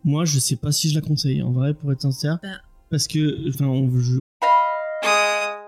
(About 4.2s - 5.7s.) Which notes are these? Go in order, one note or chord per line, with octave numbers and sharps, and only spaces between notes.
D#5 F5 B5
G#3 D#6